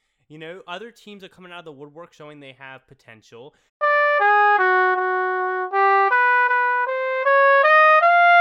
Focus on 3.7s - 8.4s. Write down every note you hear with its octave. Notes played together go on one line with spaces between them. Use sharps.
D5
G#4
F#4
F#4
G4
B4
B4
C5
C#5
D#5
F5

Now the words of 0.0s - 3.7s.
You know, other teams are coming out of the woodwork showing they have potential.